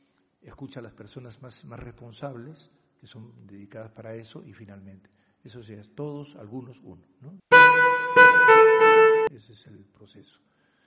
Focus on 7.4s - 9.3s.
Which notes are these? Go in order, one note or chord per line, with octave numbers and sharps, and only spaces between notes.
B4
B4
A4
A4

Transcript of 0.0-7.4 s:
escucha a las personas más, más responsables, que son dedicadas para eso, y finalmente, eso sea, todos, algunos, uno, ¿no?